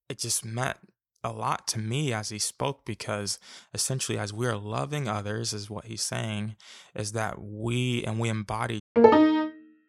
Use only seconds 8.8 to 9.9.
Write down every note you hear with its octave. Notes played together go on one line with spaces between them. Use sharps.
A#3
A4
D#4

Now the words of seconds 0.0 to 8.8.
it just meant a lot to me as he spoke because essentially as we are loving others is what he's saying is that we and we embody